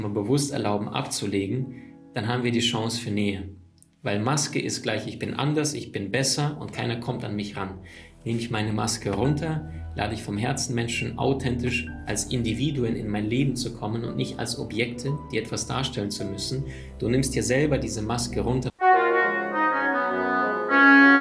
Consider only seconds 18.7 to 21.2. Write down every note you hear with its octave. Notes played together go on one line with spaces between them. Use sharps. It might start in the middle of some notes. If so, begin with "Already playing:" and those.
F#4
D#2 F4
F#4
C#3 F3 G#3
F#4
G#2 D#4
C#4
F#3
B3
F#2 B3
F3 G#3
C#2 C#4
C#3 F#3